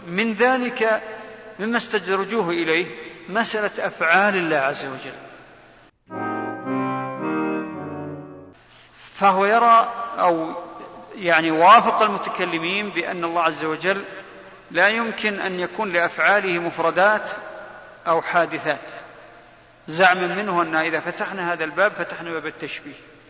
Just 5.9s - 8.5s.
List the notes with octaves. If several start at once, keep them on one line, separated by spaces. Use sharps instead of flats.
A2 F#3 C4 D#4 G4
C3 G3 C4
D#3 G3 A#3 D#4
F#2 D3 F#3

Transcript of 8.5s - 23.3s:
فهو يرى أو يعني وافق المتكلمين بأن الله عز وجل لا يمكن أن يكون لأفعاله مفردات أو حادثات زعما منه أن إذا فتحنا هذا الباب فتحنا باب التشبيه